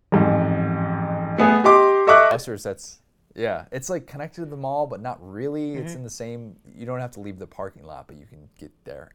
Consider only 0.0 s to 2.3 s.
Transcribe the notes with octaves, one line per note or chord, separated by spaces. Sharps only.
A1 F2 G#2
A3 B3 G#4
G4 D#5 C6 D6
A4 D#5 E5 C#6 D6 F#6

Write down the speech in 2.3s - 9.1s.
Buster's that's yeah, it's like connected to the mall, but not really. It's Mm-hmm. in the same. You don't have to leave the parking lot, but you can get there.